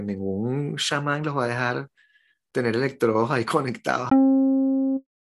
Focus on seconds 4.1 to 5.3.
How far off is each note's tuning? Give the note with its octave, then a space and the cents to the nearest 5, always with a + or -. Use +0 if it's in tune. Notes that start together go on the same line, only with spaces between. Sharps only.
C4 +40